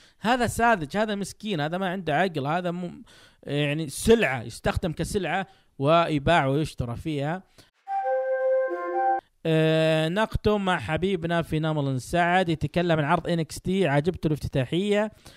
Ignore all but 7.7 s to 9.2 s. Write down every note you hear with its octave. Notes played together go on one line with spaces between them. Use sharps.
G5
C5
C5
F4
G5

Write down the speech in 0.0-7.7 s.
هذا ساذج هذا مسكين هذا ما عنده عقل هذا م... يعني سلعة يستخدم كسلعة ويباع ويشترى فيها.